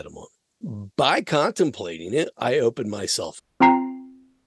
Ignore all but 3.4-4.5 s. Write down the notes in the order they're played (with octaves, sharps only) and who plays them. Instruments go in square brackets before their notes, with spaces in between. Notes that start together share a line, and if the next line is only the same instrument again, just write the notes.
[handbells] C4 F4 G5 A#5 C7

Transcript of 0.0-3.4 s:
a moment. By contemplating it, I open myself